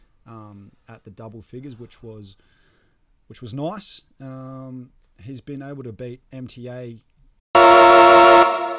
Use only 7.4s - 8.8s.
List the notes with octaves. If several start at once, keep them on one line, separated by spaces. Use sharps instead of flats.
F4 A#4 C#5 E5